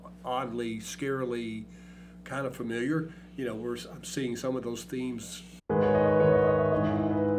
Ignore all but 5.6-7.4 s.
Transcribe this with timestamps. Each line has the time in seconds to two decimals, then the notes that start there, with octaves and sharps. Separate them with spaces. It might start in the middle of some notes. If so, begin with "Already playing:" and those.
5.69 G#2 D#3 G#3 B4
5.83 C#5
5.95 D#5
6.07 B4
6.20 G#2 D#3 G#3 C#5
6.33 D#5
6.47 D#5
6.59 E5
6.72 G#2 E3 G#3 D#5
6.85 E5
6.98 E5
7.11 B4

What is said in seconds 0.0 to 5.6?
oddly, scarily, kind of familiar. You know, we're I'm seeing some of those themes